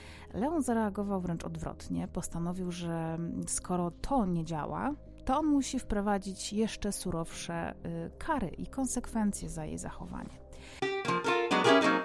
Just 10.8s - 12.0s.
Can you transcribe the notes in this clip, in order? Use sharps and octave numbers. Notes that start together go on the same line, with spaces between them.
G4
F3 A#3
F4 A4 A#4
F#3 G#3 B3 D4
C#4 E4 F4 G4 G#4 A#4
F#3 A#3 C4 D#4 G#4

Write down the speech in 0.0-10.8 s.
Leon zareagował wręcz odwrotnie, postanowił, że skoro to nie działa, to on musi wprowadzić jeszcze surowsze kary i konsekwencje za jej zachowanie.